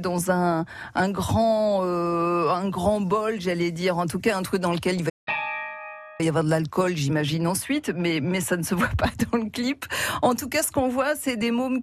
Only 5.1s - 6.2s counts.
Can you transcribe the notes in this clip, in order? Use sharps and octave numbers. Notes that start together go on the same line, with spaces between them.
D#5 G#5 A5 D6